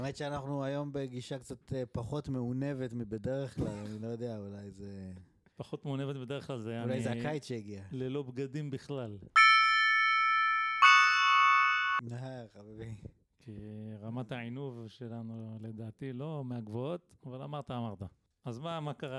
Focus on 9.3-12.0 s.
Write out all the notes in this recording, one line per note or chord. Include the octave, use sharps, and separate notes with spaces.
E6 A6 C#7 D7
C#6 D#6 F#6 C#7 E7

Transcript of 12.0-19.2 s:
אה, חביבי. כי רמת העינוב שלנו לדעתי לא מהגבוהות, אבל אמרת, אמרת. אז מה, מה קרה